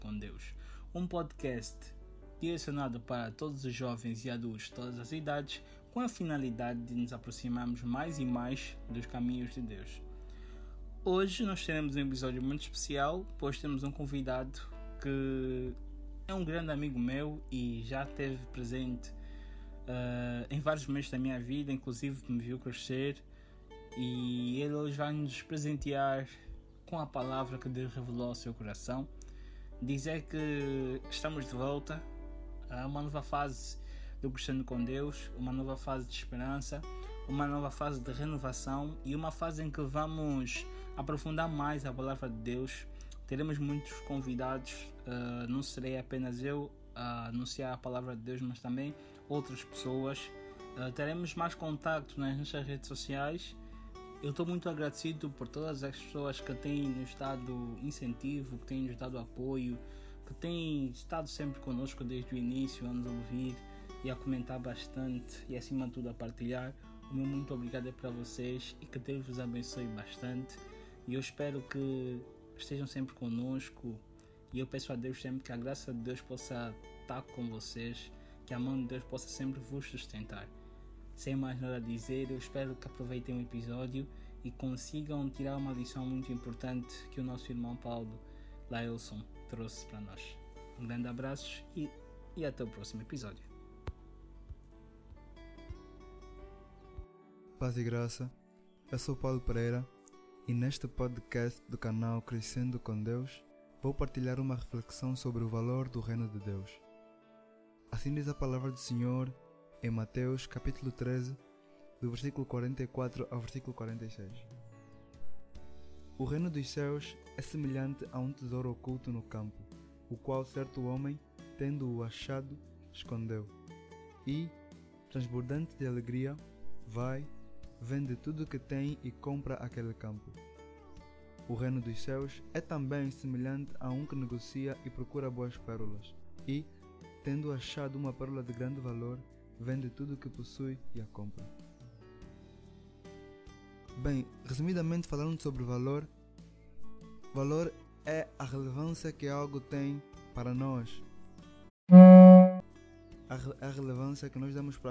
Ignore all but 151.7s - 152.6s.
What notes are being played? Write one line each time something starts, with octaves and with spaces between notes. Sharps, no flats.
F#3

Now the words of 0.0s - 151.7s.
com Deus, um podcast direcionado para todos os jovens e adultos de todas as idades, com a finalidade de nos aproximarmos mais e mais dos caminhos de Deus. Hoje nós teremos um episódio muito especial, pois temos um convidado que é um grande amigo meu e já esteve presente uh, em vários momentos da minha vida, inclusive me viu crescer. E ele hoje vai nos presentear com a palavra que Deus revelou ao seu coração. Dizer que estamos de volta a uma nova fase do Crescendo com Deus, uma nova fase de esperança, uma nova fase de renovação e uma fase em que vamos aprofundar mais a palavra de Deus. Teremos muitos convidados, uh, não serei apenas eu a anunciar a palavra de Deus, mas também outras pessoas. Uh, teremos mais contato nas nossas redes sociais. Eu estou muito agradecido por todas as pessoas que têm nos dado incentivo, que têm nos dado apoio, que têm estado sempre conosco desde o início, a nos ouvir e a comentar bastante e acima de tudo a partilhar. O meu muito obrigado é para vocês e que Deus vos abençoe bastante. E eu espero que estejam sempre conosco. E eu peço a Deus sempre que a graça de Deus possa estar com vocês, que a mão de Deus possa sempre vos sustentar. Sem mais nada a dizer, eu espero que aproveitem o episódio e consigam tirar uma lição muito importante que o nosso irmão Paulo Laelson trouxe para nós. Um grande abraço e, e até o próximo episódio. Paz e graça, eu sou Paulo Pereira e neste podcast do canal Crescendo com Deus vou partilhar uma reflexão sobre o valor do Reino de Deus. Assim diz a palavra do Senhor em Mateus capítulo 13, do versículo 44 ao versículo 46. O reino dos céus é semelhante a um tesouro oculto no campo, o qual certo homem, tendo-o achado, escondeu. E, transbordante de alegria, vai, vende tudo o que tem e compra aquele campo. O reino dos céus é também semelhante a um que negocia e procura boas pérolas, e, tendo achado uma pérola de grande valor, vende tudo o que possui e a compra. Bem, resumidamente falando sobre valor, valor é a relevância que algo tem para nós.